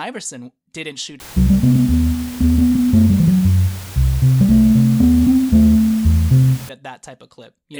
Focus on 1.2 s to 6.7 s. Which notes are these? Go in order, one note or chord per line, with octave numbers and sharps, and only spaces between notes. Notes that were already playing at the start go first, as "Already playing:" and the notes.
C2 F#3
G3
C3 B3
B3
D#2 B3
D#2 B3
B3
B3
F#2 A3
G3
E3
F#3
F#2
C2
C3
G3
C2 A3
C3
D#2 B3
C4
D#2 A3
E2
C3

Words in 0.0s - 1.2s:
Iverson didn't shoot